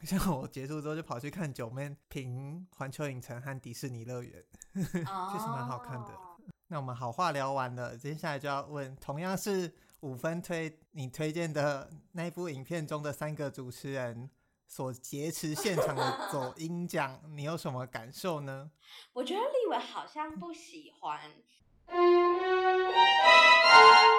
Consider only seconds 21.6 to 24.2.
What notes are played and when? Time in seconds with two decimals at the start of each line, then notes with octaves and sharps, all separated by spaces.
21.91 F4
22.35 F#4
22.92 G5 A#5
23.23 D#5 E5 B5 D#6 E6 B6
23.65 A4 F#5 G#5 A#5 C6 F6